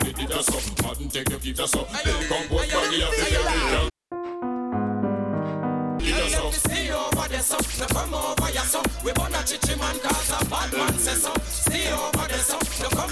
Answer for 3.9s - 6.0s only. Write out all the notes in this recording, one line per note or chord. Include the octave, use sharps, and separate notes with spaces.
F4
B3
G#2
G3
D#3
B3